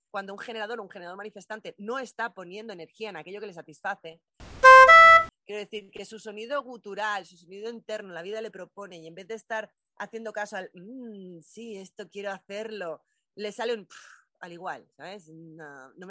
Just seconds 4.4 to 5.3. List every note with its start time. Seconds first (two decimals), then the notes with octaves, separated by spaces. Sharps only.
4.64 C5
4.88 E5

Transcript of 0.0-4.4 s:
Cuando un generador un generador manifestante no está poniendo energía en aquello que les satisface,